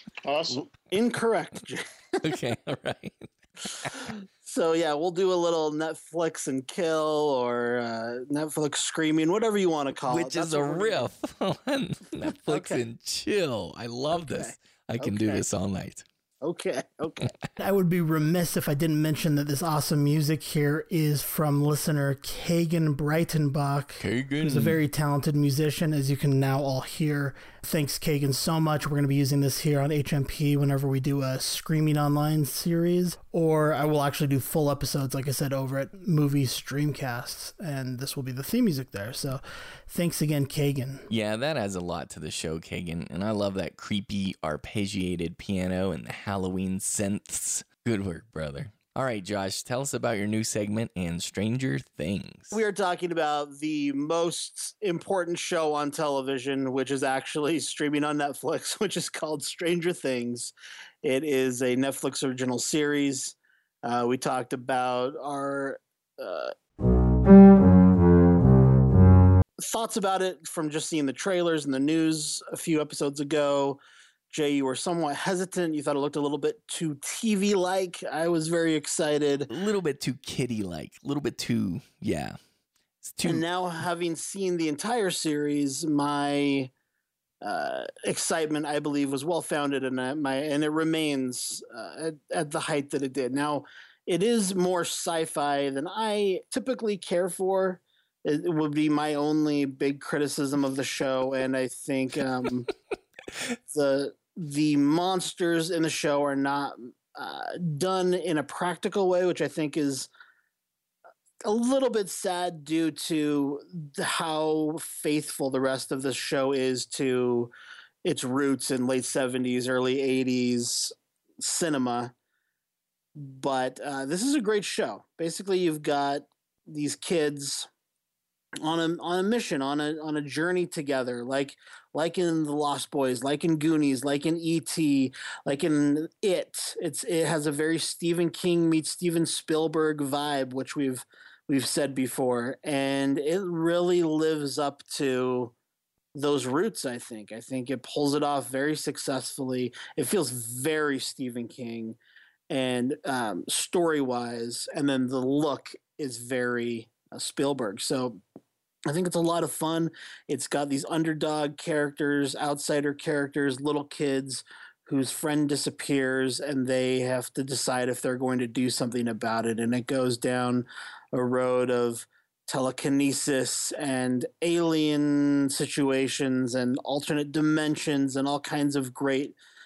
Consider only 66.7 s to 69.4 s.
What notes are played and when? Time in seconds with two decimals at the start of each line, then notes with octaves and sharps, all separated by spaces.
66.81 B1
67.26 G3
67.61 F#2
67.99 F2
68.42 C2
68.89 F#2